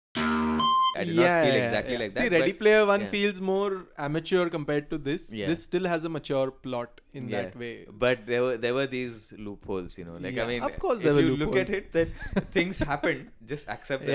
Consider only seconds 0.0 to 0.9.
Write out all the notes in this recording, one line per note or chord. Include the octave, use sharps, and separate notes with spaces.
D#2
C6